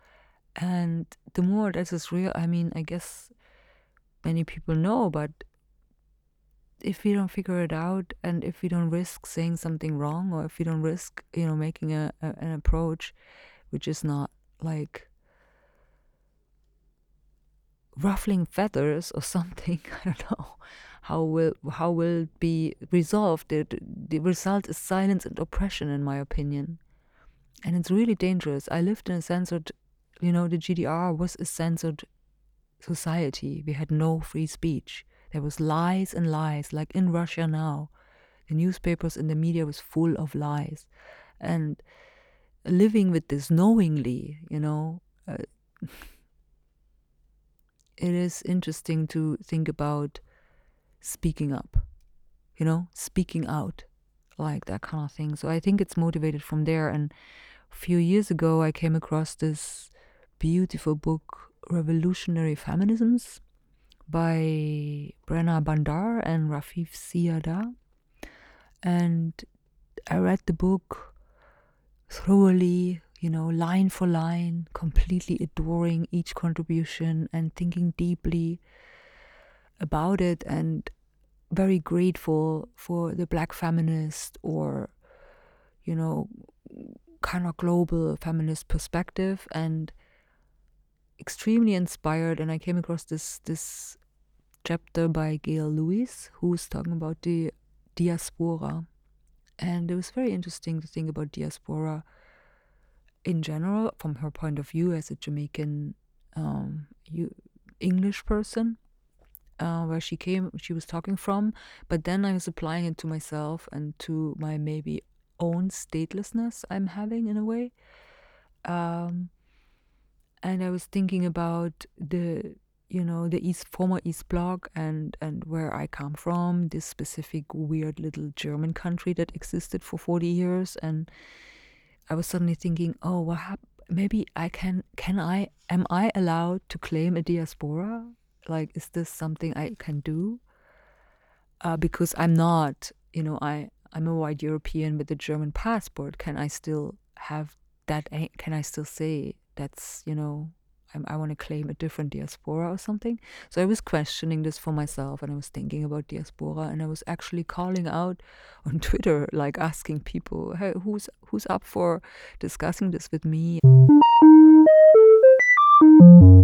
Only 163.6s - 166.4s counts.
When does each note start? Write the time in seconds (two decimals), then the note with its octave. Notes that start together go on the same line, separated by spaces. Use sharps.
163.63 C3
163.89 D4
164.01 A#5
164.22 D#4
164.66 D#5
164.94 A4
165.23 C5
165.40 B6
165.57 D6
165.81 D#4
166.00 F3
166.21 F#2